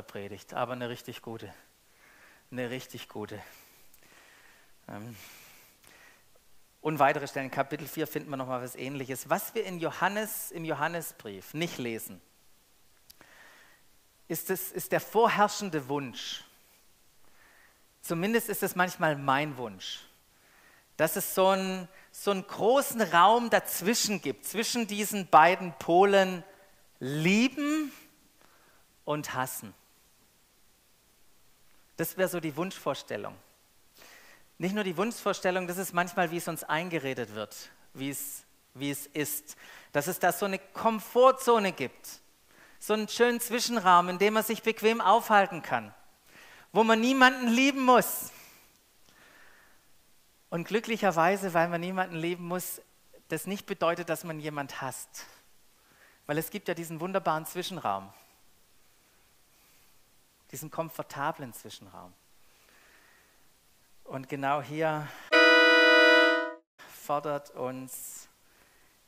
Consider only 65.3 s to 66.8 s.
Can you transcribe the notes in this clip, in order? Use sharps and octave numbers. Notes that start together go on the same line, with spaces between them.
D#4 E4 B4 D#5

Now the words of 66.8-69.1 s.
fordert uns